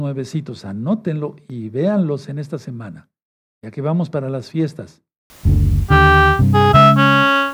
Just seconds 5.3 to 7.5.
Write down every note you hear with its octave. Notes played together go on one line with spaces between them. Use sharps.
F#1 D2 D3
D#2 D3 G4
G2 C3
G#4
C#3 G#3 E5
C#4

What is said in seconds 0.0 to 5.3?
nuevecitos. Anótenlo y véanlos en esta semana. Ya que vamos para las fiestas.